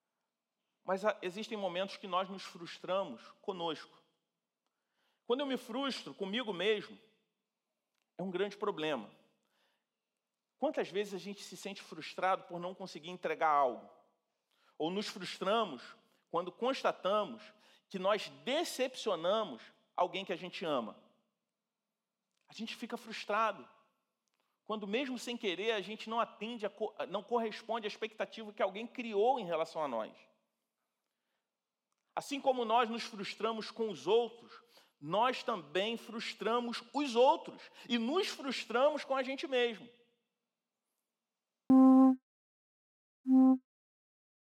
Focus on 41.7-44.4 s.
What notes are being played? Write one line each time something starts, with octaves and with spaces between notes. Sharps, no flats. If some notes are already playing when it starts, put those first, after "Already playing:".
Already playing: C4
C4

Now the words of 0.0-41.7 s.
Mas existem momentos que nós nos frustramos conosco. Quando eu me frustro comigo mesmo, é um grande problema. Quantas vezes a gente se sente frustrado por não conseguir entregar algo? Ou nos frustramos quando constatamos que nós decepcionamos alguém que a gente ama? A gente fica frustrado quando, mesmo sem querer, a gente não atende, a, não corresponde à expectativa que alguém criou em relação a nós. Assim como nós nos frustramos com os outros, nós também frustramos os outros e nos frustramos com a gente mesmo.